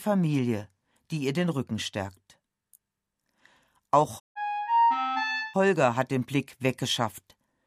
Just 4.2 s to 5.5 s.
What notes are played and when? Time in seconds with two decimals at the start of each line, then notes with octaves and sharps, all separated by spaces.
4.37 G#5
4.68 A#5
4.91 C4
5.16 A5